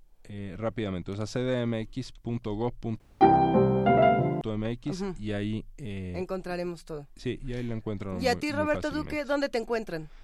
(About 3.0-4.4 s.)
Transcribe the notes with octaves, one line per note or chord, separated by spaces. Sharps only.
C2 C3 E3 G5
C2 C3 G3 C4
D2 C3 G3 B3 F5
E5
F5
D3 F3